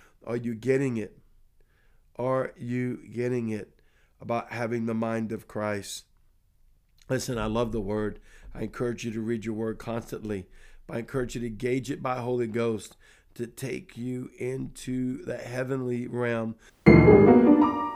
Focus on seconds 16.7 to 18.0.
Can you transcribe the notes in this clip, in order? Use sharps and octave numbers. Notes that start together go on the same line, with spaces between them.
F1 D2 A#2 E3 C7
G#1 G3 G#3 G#4
A#3 B3 F#4
D4
A#5 D6